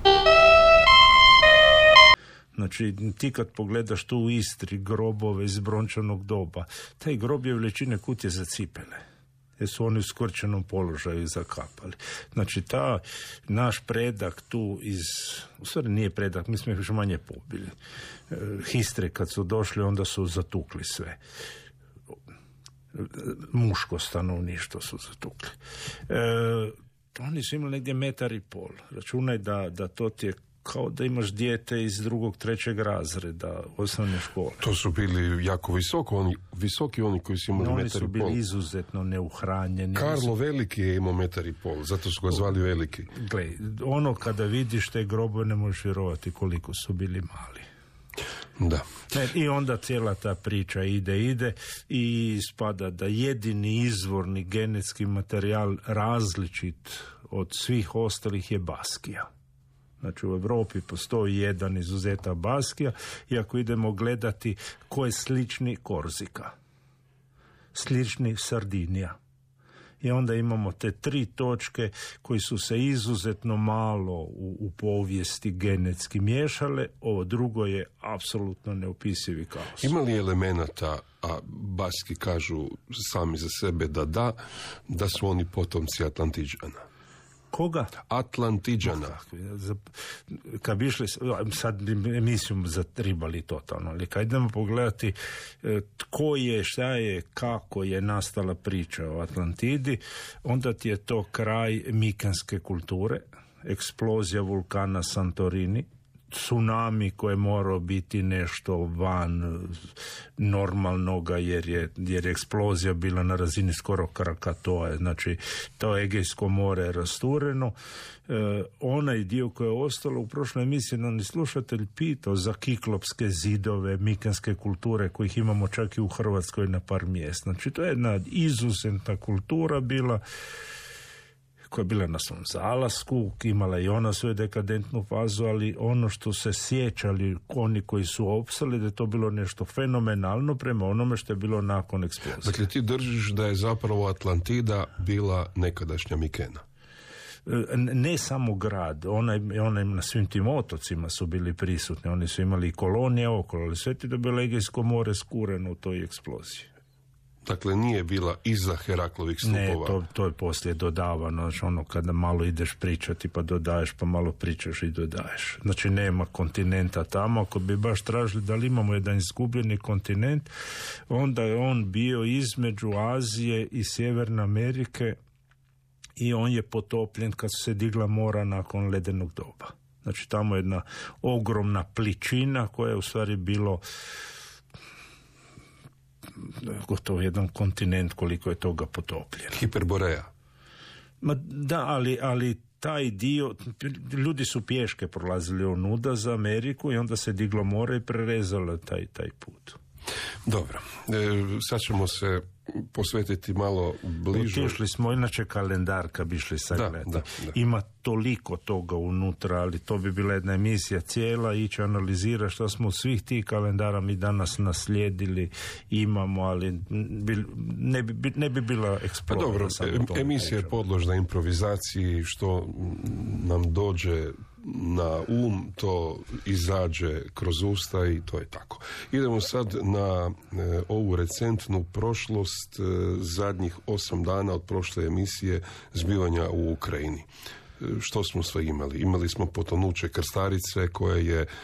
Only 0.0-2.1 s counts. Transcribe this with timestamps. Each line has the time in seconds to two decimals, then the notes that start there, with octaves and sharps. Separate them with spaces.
0.05 G4
0.26 E5
0.87 C6
1.42 D#5
1.96 C6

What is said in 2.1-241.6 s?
Znači, ti kad pogledaš tu u Istri grobove iz brončanog doba, taj grob je veličine kutije za cipele jer su oni u skrčenom položaju zakapali. Znači, ta naš predak tu iz, u stvari nije predak, mi smo još manje pobili. E, histre kad su došli, onda su zatukli sve. Muško stanovništvo su zatukli. E, oni su imali negdje metar i pol. Računaj da, da to ti je kao da imaš dijete iz drugog, trećeg razreda osnovne škole. To su bili jako visoko, oni, visoki oni koji su imali no, metar i pol. Oni su bili izuzetno neuhranjeni. Karlo Veliki je imao metar i pol, zato su ga zvali Veliki. Gle, ono kada vidiš te grobe ne možeš vjerovati koliko su bili mali. Da. Ne, I onda cijela ta priča ide, ide i spada da jedini izvorni genetski materijal različit od svih ostalih je Baskija. Znači u Europi postoji jedan izuzeta Baskija i ako idemo gledati ko je slični Korzika, slični Sardinija. I onda imamo te tri točke koji su se izuzetno malo u, u povijesti genetski miješale, ovo drugo je apsolutno neopisivi kaos. Ima li elemenata, a Baski kažu sami za sebe da da, da su oni potomci Atlantiđana? Koga? Atlantiđana. Kad bi išli, sad emisiju zatribali totalno, ali kad idemo pogledati e, tko je, šta je, kako je nastala priča o Atlantidi, onda ti je to kraj mikanske kulture, eksplozija vulkana Santorini, tsunami koje morao biti nešto van normalnoga jer je, jer je eksplozija bila na razini skoro Krakatoa, znači to Egejsko more je rastureno. E, onaj dio koji je ostalo u prošloj emisiji nam slušatelj pitao za kiklopske zidove, mikanske kulture kojih imamo čak i u Hrvatskoj na par mjesta. Znači to je jedna izuzetna kultura bila koja je bila na svom zalasku, imala i ona svoju dekadentnu fazu, ali ono što se sjećali oni koji su opstali, da je to bilo nešto fenomenalno prema onome što je bilo nakon eksplozije. Dakle, ti držiš da je zapravo Atlantida bila nekadašnja Mikena? E, ne samo grad, onaj, onaj na svim tim otocima su bili prisutni, oni su imali kolonije okolo, ali sve ti da bi Legijsko more skureno u toj eksploziji. Dakle, nije bila iza Heraklovih stupova. Ne, to, to je poslije dodavano. Znači, ono kada malo ideš pričati pa dodaješ, pa malo pričaš i dodaješ. Znači, nema kontinenta tamo. Ako bi baš tražili da li imamo jedan izgubljeni kontinent, onda je on bio između Azije i Sjeverne Amerike i on je potopljen kad se digla mora nakon ledenog doba. Znači, tamo je jedna ogromna pličina koja je u stvari bilo gotovo jedan kontinent koliko je toga potopljeno. Hiperboreja. Ma da, ali, ali taj dio, ljudi su pješke prolazili onuda za Ameriku i onda se diglo more i prerezalo taj, taj put. Dobro, e, sad ćemo se posvetiti malo bliže. Otišli smo inače kalendar kad bi išli sagledati. Ima toliko toga unutra, ali to bi bila jedna emisija cijela, ići analizira što smo svih tih kalendara mi danas naslijedili, imamo, ali ne, bi, ne bi bila eksplozija. Pa dobro, emisija je podložna improvizaciji, što nam dođe na um to izađe kroz usta i to je tako. Idemo sad na e, ovu recentnu prošlost e, zadnjih osam dana od prošle emisije zbivanja u Ukrajini. E, što smo sve imali? Imali smo potonuće krstarice koje je